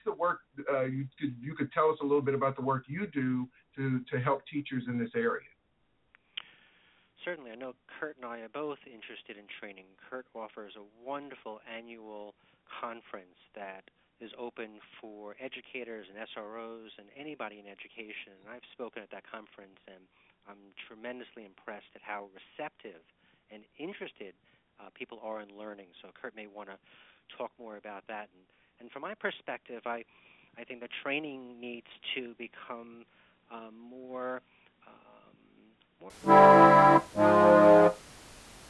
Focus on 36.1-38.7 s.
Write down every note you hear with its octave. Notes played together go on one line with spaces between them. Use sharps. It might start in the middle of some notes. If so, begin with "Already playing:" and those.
D3 G3 C4 E4
G#2 F3 G#3